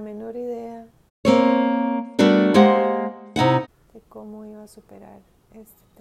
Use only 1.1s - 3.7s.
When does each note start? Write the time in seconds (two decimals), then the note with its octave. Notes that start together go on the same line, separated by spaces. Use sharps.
1.25 A#3 C4 C#5
2.19 G3 A3 B3 D4 F#4 A#4
2.54 G#3 A#3 G4 C5 F#5
3.36 C3 D#4 E4 F#5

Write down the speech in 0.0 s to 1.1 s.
menor idea